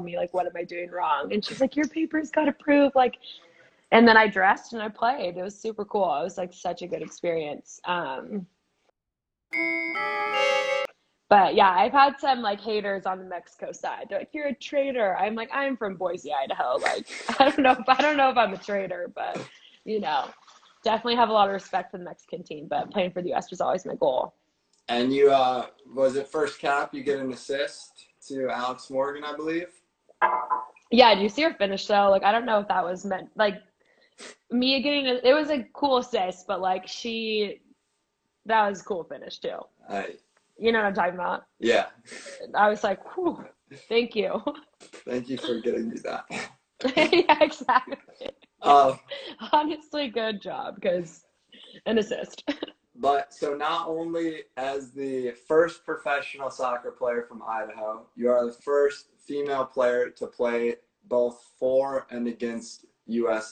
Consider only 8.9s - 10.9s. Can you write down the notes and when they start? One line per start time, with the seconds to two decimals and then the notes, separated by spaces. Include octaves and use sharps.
9.53 E4 C7 C#7
9.95 G#4 D5 E6 B6
10.34 C5 C#5 C7 F7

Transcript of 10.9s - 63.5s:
but yeah, I've had some like haters on the Mexico side. They're like, "You're a traitor." I'm like, I'm from Boise, Idaho. Like, I don't know if I don't know if I'm a traitor, but you know, definitely have a lot of respect for the Mexican team. But playing for the U.S. was always my goal. And you uh was it first cap? You get an assist to Alex Morgan, I believe. Yeah, do you see her finish though? Like, I don't know if that was meant like me getting a, it was a cool assist, but like she, that was a cool finish too. I You know what I'm talking about? yeah. I was like, whew, thank you. Thank you for getting me that. yeah, exactly. Uh, Honestly, good job because an assist. but so not only as the first professional soccer player from Idaho, you are the first female player to play both for and against U.S.